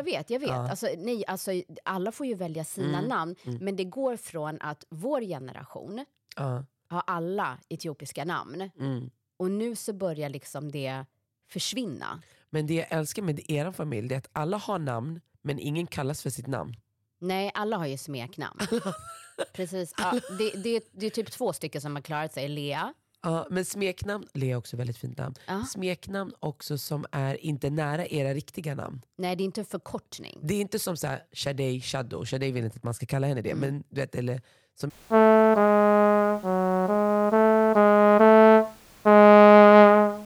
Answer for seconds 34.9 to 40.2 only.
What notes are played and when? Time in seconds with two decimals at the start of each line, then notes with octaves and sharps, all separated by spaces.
35.12 A3
35.56 G#3
36.44 F#3
36.88 G#3
37.32 A3
37.75 G#3
38.20 A3
39.07 G#3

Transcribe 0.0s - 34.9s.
vet. jag vet. Ja. Mm. Alltså, nej, alltså, alla får ju välja sina namn, men det går från att vår generation Ja. har alla etiopiska namn Mm. och nu så börjar liksom det försvinna. Men det jag älskar med er familj är att alla har namn, men ingen kallas för sitt namn. Nej, alla har ju smeknamn. Precis. Ja, det, det, det är typ två stycken som har klarat sig. Lea. Ja, men smeknamn, Lea är också väldigt fint namn. Ja. Smeknamn också som är inte nära era riktiga namn. Nej, det är inte en förkortning. Det är inte som så här, Shadej, Shado, Shadej vill inte att man ska kalla henne det. Men, du vet, eller som